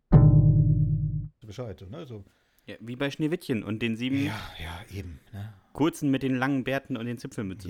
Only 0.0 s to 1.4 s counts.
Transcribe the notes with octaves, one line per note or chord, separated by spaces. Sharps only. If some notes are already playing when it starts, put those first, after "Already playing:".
G1 A#2 D3 D#3